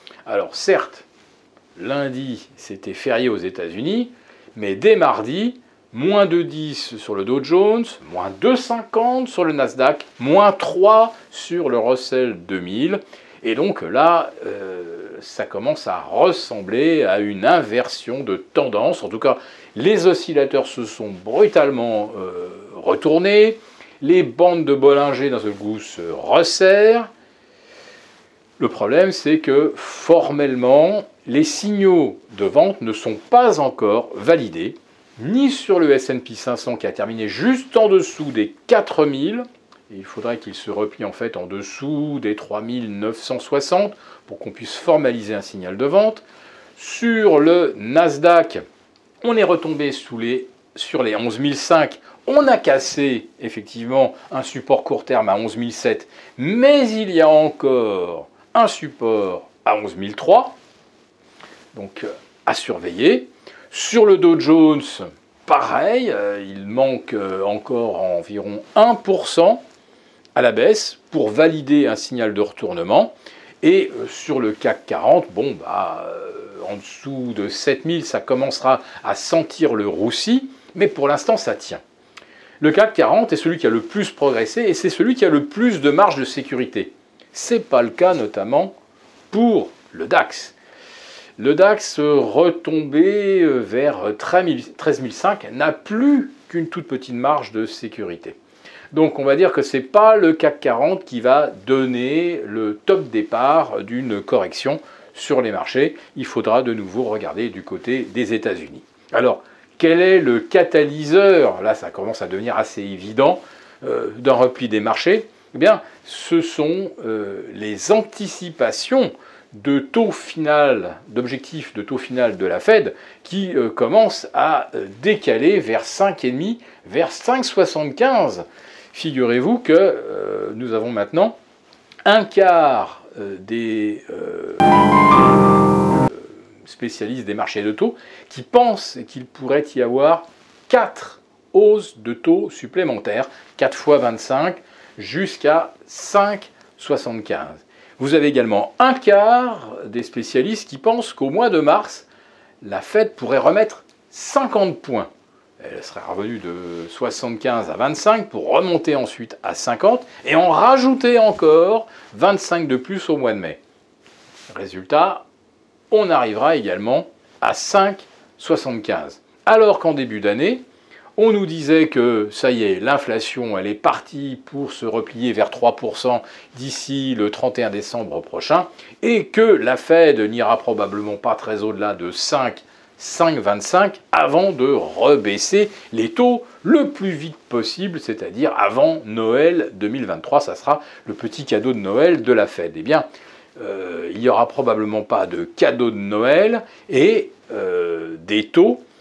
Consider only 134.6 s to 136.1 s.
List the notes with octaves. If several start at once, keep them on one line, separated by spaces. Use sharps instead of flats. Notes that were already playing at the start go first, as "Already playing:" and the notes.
Already playing: G2 D3 F3 G#3 G5
B5
C6
F2 C3 D#3 G3 D6
C3 D#3